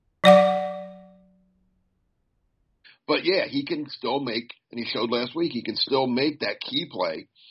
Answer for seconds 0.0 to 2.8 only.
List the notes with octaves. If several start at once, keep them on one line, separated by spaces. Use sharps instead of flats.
F#3 D5 F#5 D6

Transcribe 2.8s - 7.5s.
But yeah, he can still make, and he showed last week, he can still make that key play.